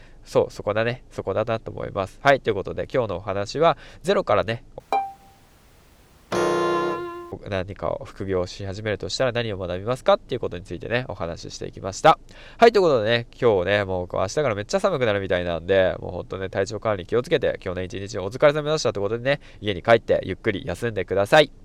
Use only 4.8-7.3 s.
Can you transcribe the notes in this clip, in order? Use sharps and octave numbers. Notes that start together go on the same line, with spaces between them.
G5
B1 D#3 F4 D5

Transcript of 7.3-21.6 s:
何かを副業し始めるとしたら何を学びますかっていうことについてね、お話ししていきました。はい。ということでね、今日ね、もう明日からめっちゃ寒くなるみたいなんで、もうほんとね、体調管理気をつけて、今日ね、一日お疲れ様でしたということでね、家に帰ってゆっくり休んでください。